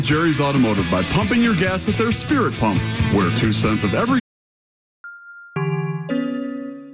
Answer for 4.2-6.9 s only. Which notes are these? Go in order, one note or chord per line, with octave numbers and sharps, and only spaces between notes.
F6
D3 E3 G4 C#6 G#6 D7
B3 C#4 B4 C#5